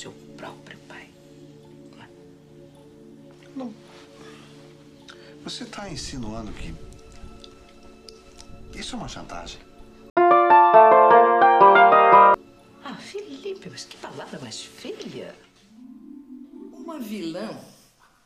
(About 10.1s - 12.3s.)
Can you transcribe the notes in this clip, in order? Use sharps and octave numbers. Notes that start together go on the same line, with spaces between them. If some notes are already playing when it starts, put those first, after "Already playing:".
F4
D5
A5
A3
C5
A#3
G5
G3
F5
D#5
G3